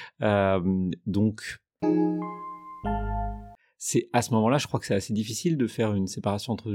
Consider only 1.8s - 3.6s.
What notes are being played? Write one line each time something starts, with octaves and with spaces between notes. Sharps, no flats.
F3 D#4 G#4 G#5
C6
G#1 G#3 F5 A5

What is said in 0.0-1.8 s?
Euh, donc